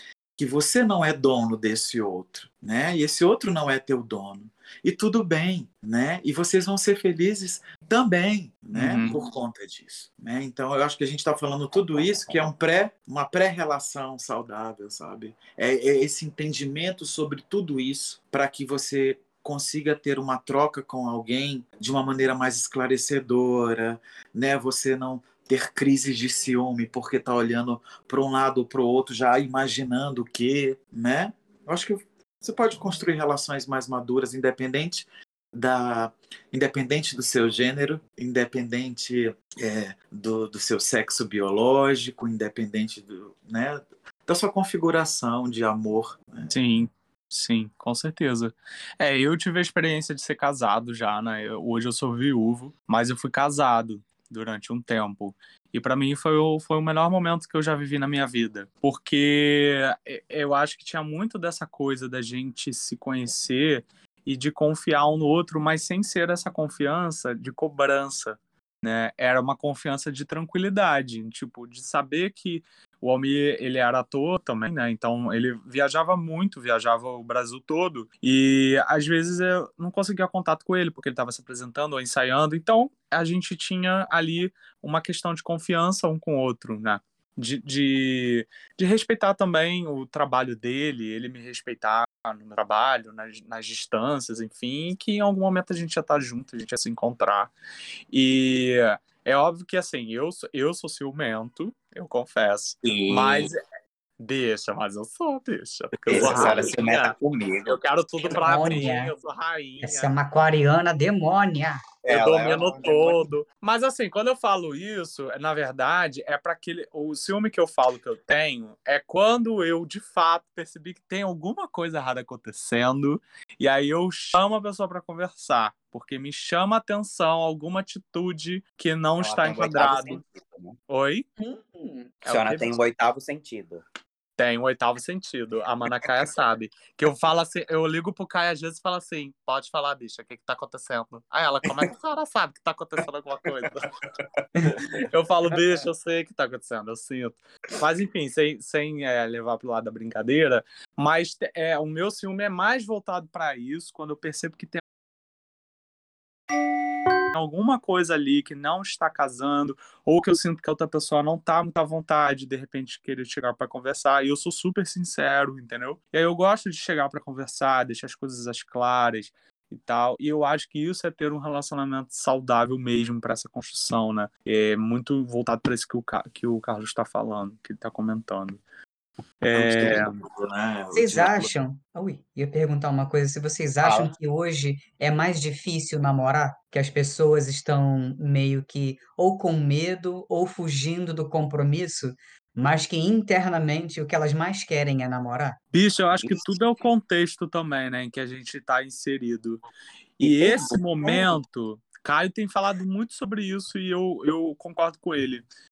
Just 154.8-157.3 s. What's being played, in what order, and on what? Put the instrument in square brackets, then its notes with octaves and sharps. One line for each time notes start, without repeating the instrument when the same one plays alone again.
[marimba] D4 D5 [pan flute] F#5 [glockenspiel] B6
[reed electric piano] F#4 [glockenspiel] C6 G6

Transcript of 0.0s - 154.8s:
que você não é dono desse outro, né? E esse outro não é teu dono e tudo bem, né? E vocês vão ser felizes também, né? Uhum. Por conta disso, né? Então eu acho que a gente está falando tudo isso que é um pré, uma pré-relação saudável, sabe? É, é esse entendimento sobre tudo isso para que você consiga ter uma troca com alguém de uma maneira mais esclarecedora, né? Você não ter crises de ciúme porque tá olhando para um lado ou para o outro já imaginando o que, né? Eu acho que você pode construir relações mais maduras, independente da independente do seu gênero, independente é, do, do seu sexo biológico, independente do, né, da sua configuração de amor. Né? Sim, sim, com certeza. É, eu tive a experiência de ser casado já, né? Hoje eu sou viúvo, mas eu fui casado durante um tempo. E pra mim foi o, foi o melhor momento que eu já vivi na minha vida. Porque eu acho que tinha muito dessa coisa da gente se conhecer e de confiar um no outro, mas sem ser essa confiança de cobrança. Né? Era uma confiança de tranquilidade, tipo, de saber que o Almir, ele era ator também, né? Então ele viajava muito, viajava o Brasil todo. E às vezes eu não conseguia contato com ele, porque ele estava se apresentando ou ensaiando. Então a gente tinha ali uma questão de confiança um com o outro, né? De, de, de respeitar também o trabalho dele, ele me respeitar no trabalho, nas, nas distâncias, enfim, que em algum momento a gente ia estar junto, a gente ia se encontrar. E é óbvio que assim, eu, sou- eu sou ciumento, eu confesso. Mas. Deixa, mas eu sou, deixa. Porque eu sou Essa senhora se meta comigo. Eu quero tudo pra mim, Demônia. eu sou rainha. Essa é uma aquariana demônia. Eu Ela é domino uma todo. Mas assim, quando eu falo isso, na verdade, é para aquele. O ciúme que eu falo que eu tenho é quando eu, de fato, percebi que tem alguma coisa errada acontecendo. E aí eu chamo a pessoa para conversar. Porque me chama a atenção alguma atitude que não Ela está sentido, né? Oi? A senhora É o tem um oitavo sentido. Tem um oitavo sentido. A Mana Caia sabe. Que eu falo assim, eu ligo pro Caia às vezes e falo assim: pode falar, bicha, o que que tá acontecendo? Aí ela, como é que a senhora sabe que tá acontecendo alguma coisa? eu falo, bicha, eu sei que tá acontecendo, eu sinto. Mas enfim, sem, sem é, levar pro lado da brincadeira, mas é, o meu ciúme é mais voltado pra isso, quando eu percebo que tem